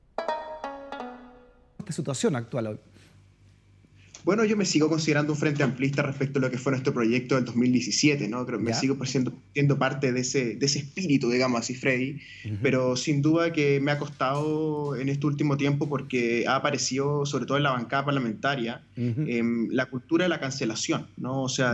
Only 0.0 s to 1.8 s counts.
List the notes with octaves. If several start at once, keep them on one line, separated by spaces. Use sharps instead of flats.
E4
D#4
C#4
C#4
B3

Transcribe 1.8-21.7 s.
es situación actual hoy? Bueno, yo me sigo considerando un frente amplista respecto a lo que fue nuestro proyecto del 2017, ¿no? Creo, me sigo siendo, siendo parte de ese, de ese espíritu, digamos así, Freddy, pero sin duda que me ha costado en este último tiempo porque ha aparecido, sobre todo en la bancada parlamentaria, eh, la cultura de la cancelación, ¿no? O sea,